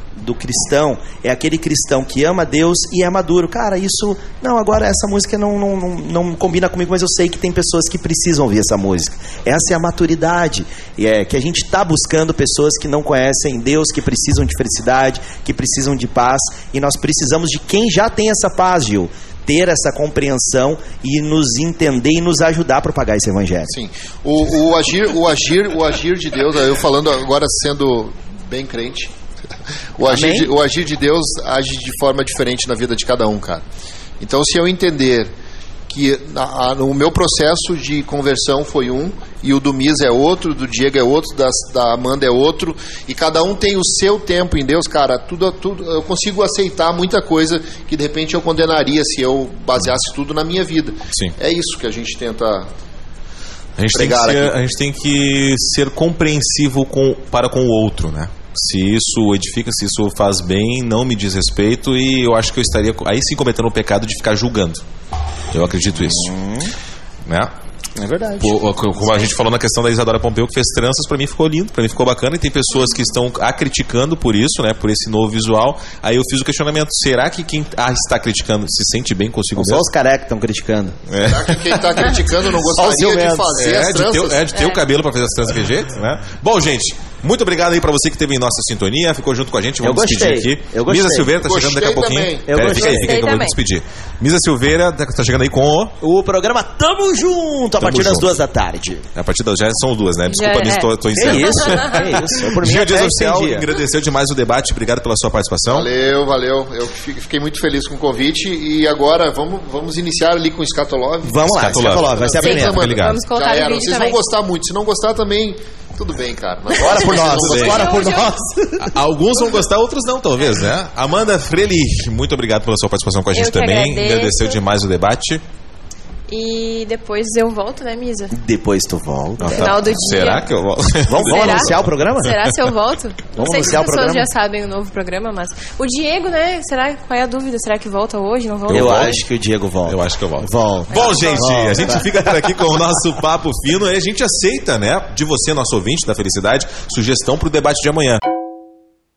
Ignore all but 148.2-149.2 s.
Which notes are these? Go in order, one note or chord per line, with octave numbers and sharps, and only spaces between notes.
E4 C5 F#5 B5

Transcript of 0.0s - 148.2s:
do cristão é aquele cristão que ama Deus e é maduro. Cara, isso. Não, agora essa música não, não, não, não combina comigo, mas eu sei que tem pessoas que precisam ouvir essa música. Essa é a maturidade. E é que a gente está buscando pessoas que não conhecem Deus, que precisam de felicidade, que precisam de paz. E nós precisamos de quem já tem essa paz, Gil. Ter essa compreensão e nos entender e nos ajudar a propagar esse evangelho. Sim. O, o agir, o agir, o agir de Deus, eu falando agora sendo bem crente. O agir, de, o agir de Deus age de forma diferente na vida de cada um, cara. Então, se eu entender que na- a- o meu processo de conversão foi um, e o do Mis é outro, do Diego é outro, das- da Amanda é outro, e cada um tem o seu tempo em Deus, cara, tudo, tudo eu consigo aceitar muita coisa que de repente eu condenaria se eu baseasse tudo na minha vida. Sim. É isso que a gente tenta A gente, tem que Pregar ser, a gente tem que ser compreensivo com, para com o outro, né? Se isso edifica, se isso faz bem, não me diz respeito e eu acho que eu estaria aí sim cometendo o pecado de ficar julgando. Eu acredito isso. Né? É verdade. Como a gente falou na questão da Isadora Pompeu, que fez tranças, pra mim ficou lindo, pra mim ficou bacana, e tem pessoas que estão a criticando por isso, né? Por esse novo visual. Aí eu fiz o questionamento: será que quem a está criticando se sente bem consigo Só mesmo? os carecas que estão criticando. Será que quem está criticando não Só gostaria de fazer É as de, ter, tranças? é de ter o cabelo pra fazer as tranças daquele jeito, né? Bom, gente, muito obrigado aí pra você que esteve em nossa sintonia, ficou junto com a gente. Vamos Eu despedir gostei, aqui. eu gostei. Misa Silveira tá chegando daqui a Gostei pouquinho. também. Eu Pera, fica aí, gostei. fica aí que eu vou despedir. Misa Silveira tá tá chegando aí com o. O programa Tamo Junto a Tamo partir das junto. duas da tarde. A partir das já são duas, né? Desculpa, Já Miss, é. tô, tô Que encerrando. isso? Que isso? Por mim, Dia até Dias Oficial, entendi. agradeceu demais o debate, obrigado pela sua participação. Valeu, valeu. Eu fi- fiquei muito feliz com o convite. E agora vamos, vamos iniciar ali com o Scatolov. Vamos lá. Escatolove, vai ser a primeira. Vamos colocar Já era. Vocês também. vão gostar muito. Se não gostar também, tudo bem, cara. Mas Bora por nós, bora por nós. Alguns vão gostar, outros não, talvez, né? Amanda Frelich, muito obrigado pela sua participação com a gente também. agradeço. Agradeceu demais o debate. E depois eu volto, né, Misa? Depois tu volta. Não, tá. Final do dia. Será que eu vou? Vamos, vamos anunciar o programa? Será se eu volto? Não sei se as pessoas já sabem o novo programa, mas. O Diego, né? Será qual é a dúvida? Será que volta hoje? Não volta? Eu volto. acho que o Diego volta. Eu acho que eu volto. Volta. Bom, gente, Volta. a gente fica por aqui com o nosso papo fino e a gente aceita, né, de você, nosso ouvinte da Felicidade, sugestão pro debate de amanhã.